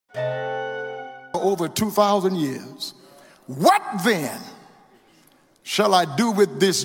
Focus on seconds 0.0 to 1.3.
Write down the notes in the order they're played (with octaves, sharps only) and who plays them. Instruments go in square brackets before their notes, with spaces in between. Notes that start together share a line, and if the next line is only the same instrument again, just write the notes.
[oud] C3 [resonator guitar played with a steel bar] A3 D#5 A5 [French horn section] A4 [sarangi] F#5